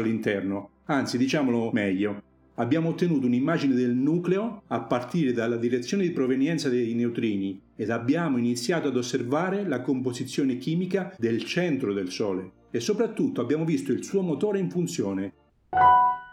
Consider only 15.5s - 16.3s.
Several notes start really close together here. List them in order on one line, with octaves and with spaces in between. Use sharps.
F#5 F#6 B5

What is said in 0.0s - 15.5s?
all'interno. Anzi, diciamolo meglio, abbiamo ottenuto un'immagine del nucleo a partire dalla direzione di provenienza dei neutrini ed abbiamo iniziato ad osservare la composizione chimica del centro del Sole e soprattutto abbiamo visto il suo motore in funzione.